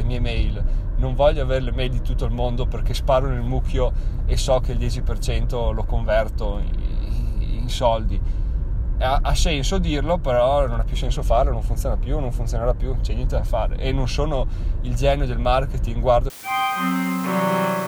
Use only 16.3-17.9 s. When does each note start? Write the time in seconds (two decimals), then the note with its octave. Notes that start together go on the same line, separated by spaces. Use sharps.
16.45 G5 C6 D#6 G6
16.77 F#3 C4
17.22 C3 E3 F#3 G3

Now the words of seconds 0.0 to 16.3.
mie mail. Non voglio avere le mail di tutto il mondo perché sparo nel mucchio e so che il 10% lo converto in, in soldi. Ha, ha, senso dirlo, però non ha più senso farlo, non funziona più, non funzionerà più, c'è niente da fare. E non sono il genio del marketing, guardo